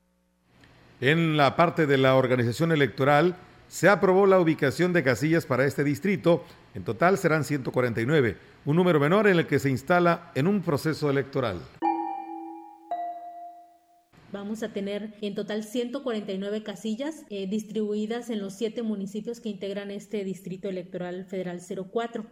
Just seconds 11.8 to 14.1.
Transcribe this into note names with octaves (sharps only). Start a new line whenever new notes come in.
E4 G5 G#5
F5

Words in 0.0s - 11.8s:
En la parte de la organización electoral se aprobó la ubicación de casillas para este distrito. En total serán 149, un número menor en el que se instala en un proceso electoral.